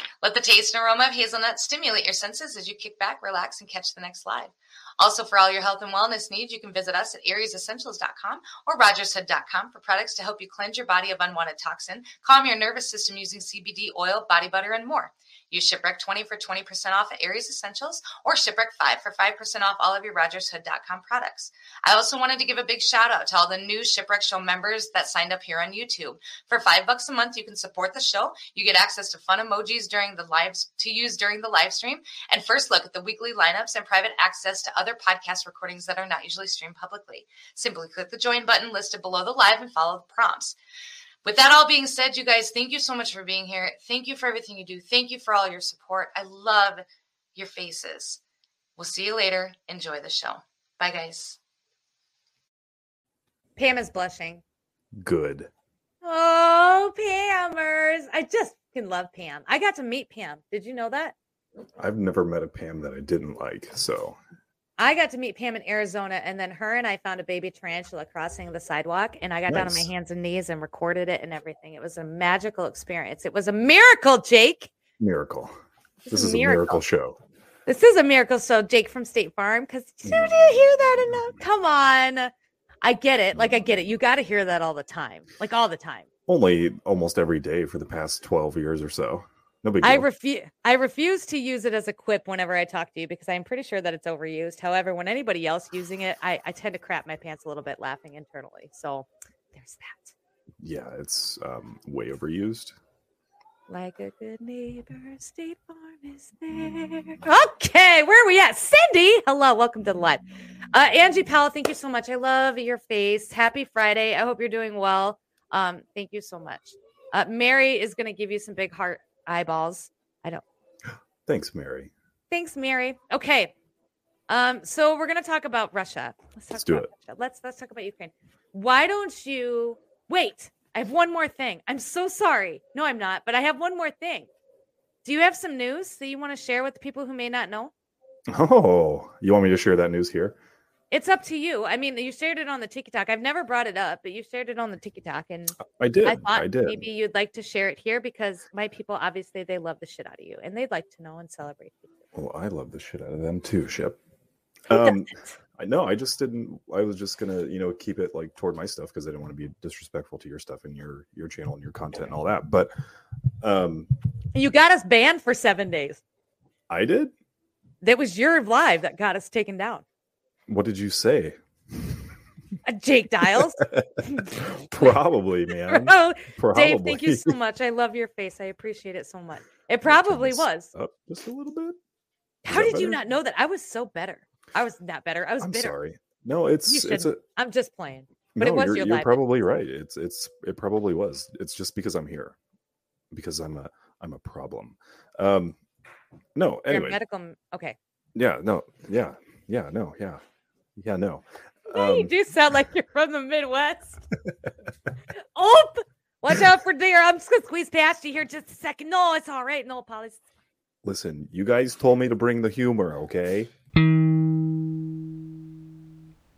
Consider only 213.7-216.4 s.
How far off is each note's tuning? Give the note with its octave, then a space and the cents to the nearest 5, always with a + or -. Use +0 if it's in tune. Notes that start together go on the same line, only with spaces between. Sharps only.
D#3 +40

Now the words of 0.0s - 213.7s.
Let the taste and aroma of hazelnut stimulate your senses as you kick back, relax, and catch the next slide. Also, for all your health and wellness needs, you can visit us at ariesessentials.com or rogershood.com for products to help you cleanse your body of unwanted toxin, calm your nervous system using CBD oil, body butter, and more. Use Shipwreck 20 for 20% off at Aries Essentials or Shipwreck 5 for 5% off all of your rogershood.com products. I also wanted to give a big shout out to all the new Shipwreck Show members that signed up here on YouTube. For five bucks a month, you can support the show. You get access to fun emojis during the lives to use during the live stream, and first look at the weekly lineups and private access to other podcast recordings that are not usually streamed publicly. Simply click the join button listed below the live and follow the prompts. With that all being said, you guys, thank you so much for being here. Thank you for everything you do. Thank you for all your support. I love your faces. We'll see you later. Enjoy the show. Bye, guys. Pam is blushing. Good. Oh, Pammers. I just can love Pam. I got to meet Pam. Did you know that? I've never met a Pam that I didn't like. So I got to meet Pam in Arizona, and then her and I found a baby tarantula crossing the sidewalk, and I got down on my hands and knees and recorded it and everything. It was a magical experience. It was a miracle, Jake. miracle. This is a miracle show. This is a miracle. show, Jake from State Farm, because did you mm-hmm. hear that enough? Come on. I get it. Like, I get it. You got to hear that all the time, like all the time. Only almost every day for the past 12 years or so. No big I refuse. I refuse to use it as a quip whenever I talk to you because I'm pretty sure that it's overused. However, when anybody else using it, I, I tend to crap my pants a little bit laughing internally. So there's that. yeah, it's um, way overused. Like a good neighbor, State Farm is there. Okay, where are we at? Cindy, hello, welcome to the live. Uh, Angie Powell, thank you so much. I love your face. Happy Friday. I hope you're doing well. Um, thank you so much. Uh, Mary is going to give you some big heart eyeballs. I don't. Thanks, Mary. Thanks, Mary. Okay. Um, so we're gonna talk about Russia. Let's talk Let's do about it. Russia. Let's let's talk about Ukraine. Why don't you wait? I have one more thing. I'm so sorry. No, I'm not, but I have one more thing. Do you have some news that you want to share with the people who may not know? Oh, you want me to share that news here? It's up to you. I mean, you shared it on the TikTok. I've never brought it up, but you shared it on the TikTok, and I did. I thought I, did. maybe you'd like to share it here because my people obviously they love the shit out of you, and they'd like to know and celebrate you. Well, I love the shit out of them too, Ship. Um. I know. I just didn't. I was just gonna, you know, keep it like toward my stuff because I didn't want to be disrespectful to your stuff and your your channel and your content and all that. But um, You got us banned for seven days. I did. That was your live that got us taken down. What did you say? Uh, Jake Dials. Probably, man. oh, Probably. Dave, thank you so much. I love your face. I appreciate it so much. It probably was. Up just a little bit. How did you not know that? I was so better. I was not better. I was I'm bitter. sorry. No, it's it's a. I'm just playing. But no, it was you're, your you're probably right. It's it's it probably was. It's just because I'm here, because I'm a I'm a problem. Um, no. Your Anyway, medical. Okay. yeah, no, yeah, yeah, no, yeah, yeah, no. Yeah, you Um, do sound like you're from the Midwest. oh, watch out for deer. I'm just gonna squeeze past you here just a second. No, it's all right. No apologies. listen, you guys told me to bring the humor, okay?